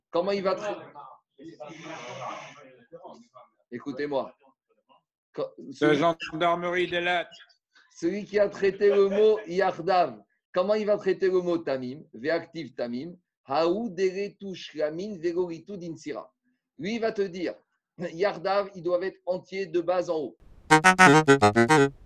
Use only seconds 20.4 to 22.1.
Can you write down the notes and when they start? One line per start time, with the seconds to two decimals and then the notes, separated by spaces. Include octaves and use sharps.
20.71 D#3
20.85 F#3
20.99 F#3
21.07 C#3
21.13 D#3
21.28 C#3
21.42 G#2
21.56 A#2
21.69 D#3
21.77 C#3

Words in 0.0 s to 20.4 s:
Comment il va traiter. Écoutez-moi. Ce gendarmerie. Celui qui a traité le mot Yardav, comment il va traiter le mot Tamim? Véactive Tamim. Haou Ramin Dinsira. Lui, il va te dire Yardav, ils doivent être entiers de bas en haut.